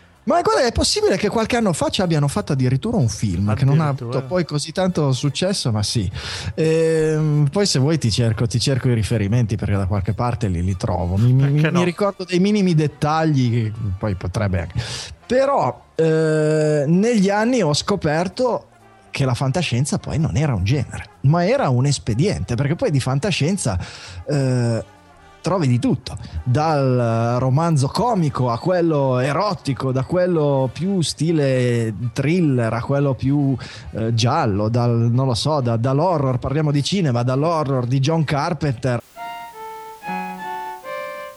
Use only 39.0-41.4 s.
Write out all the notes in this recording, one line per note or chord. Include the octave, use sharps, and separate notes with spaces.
F5 A#5
A4
F#3 G#5
F#4 A5
C5 D5